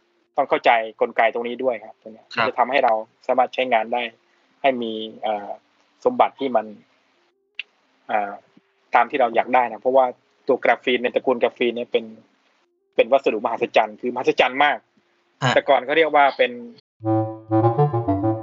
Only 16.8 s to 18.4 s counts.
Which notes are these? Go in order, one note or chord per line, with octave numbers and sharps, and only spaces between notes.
A2
A2
A#2
D3
A#2
G2
A2